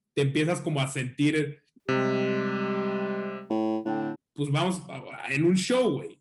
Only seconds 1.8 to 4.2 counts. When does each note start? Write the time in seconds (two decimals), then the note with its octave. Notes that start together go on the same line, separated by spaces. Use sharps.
1.89 C3 G3 G#3 G4
3.50 A2
3.85 A2 D3 C4 D4